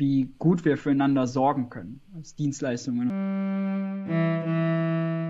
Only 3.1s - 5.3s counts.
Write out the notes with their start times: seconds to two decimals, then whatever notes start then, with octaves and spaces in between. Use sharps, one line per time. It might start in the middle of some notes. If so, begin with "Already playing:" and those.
Already playing: G3
4.08 E3
4.45 E3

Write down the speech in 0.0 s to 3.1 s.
wie gut wir füreinander sorgen können, was Dienstleistungen